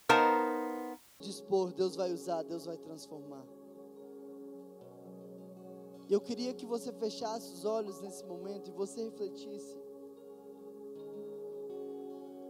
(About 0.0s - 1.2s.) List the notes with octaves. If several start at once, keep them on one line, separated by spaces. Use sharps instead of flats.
B3 D#4 A#4 C5 F5 A5